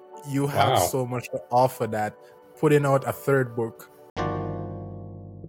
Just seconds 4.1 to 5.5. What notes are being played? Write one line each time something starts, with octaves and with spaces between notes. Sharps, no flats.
G1 D#3 F3 F#4 C5 D5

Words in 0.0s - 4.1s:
you have wow. so much to offer that putting out a third book